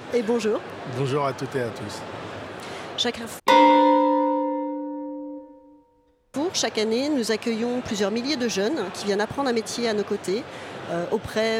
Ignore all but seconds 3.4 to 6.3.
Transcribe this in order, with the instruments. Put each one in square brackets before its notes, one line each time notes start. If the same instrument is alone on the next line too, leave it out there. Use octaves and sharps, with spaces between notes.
[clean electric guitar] D4 C5 [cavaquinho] B4 A#5 B5